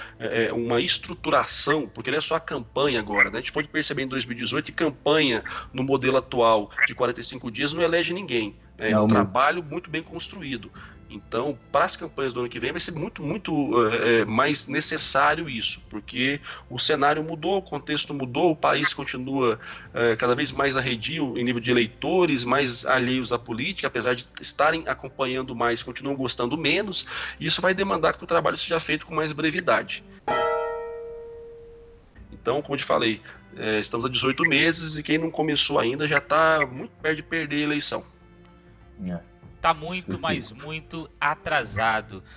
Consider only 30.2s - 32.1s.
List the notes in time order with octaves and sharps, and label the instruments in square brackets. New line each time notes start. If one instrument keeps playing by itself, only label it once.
[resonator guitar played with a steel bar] A#4 D#5 [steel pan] E5 G#5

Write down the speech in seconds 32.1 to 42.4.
Então, como eu te falei, é, estamos há 18 meses e quem não começou ainda já está muito perto de perder a eleição. É tá muito, mas muito atrasado.